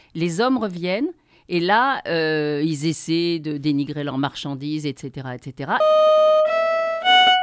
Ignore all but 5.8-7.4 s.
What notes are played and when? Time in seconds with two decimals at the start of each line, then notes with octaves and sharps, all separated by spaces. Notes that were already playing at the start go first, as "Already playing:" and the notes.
Already playing: D#5
6.47 E5
7.04 F#5